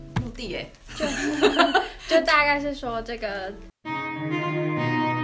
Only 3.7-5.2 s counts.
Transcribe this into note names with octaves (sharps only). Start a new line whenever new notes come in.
C#3 D#4
D#3
F4
D#3
B2 D#4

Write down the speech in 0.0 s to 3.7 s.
目的哎，就就大概是说这个